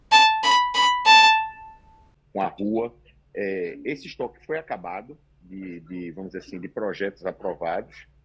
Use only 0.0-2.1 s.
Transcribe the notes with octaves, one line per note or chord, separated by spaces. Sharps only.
A5
B5
B5
A5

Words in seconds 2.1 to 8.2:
com a rua. É, esse estoque foi acabado de, de, vamos dizer assim, de projetos aprovados.